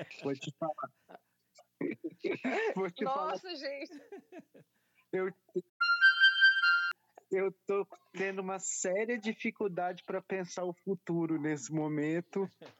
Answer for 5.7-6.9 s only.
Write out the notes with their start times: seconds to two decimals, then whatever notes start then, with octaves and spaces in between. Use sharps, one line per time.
5.81 F6
6.01 G6
6.21 G6
6.41 G6
6.62 F6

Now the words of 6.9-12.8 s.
eu tô tendo uma séria dificuldade para pensar o futuro nesse momento,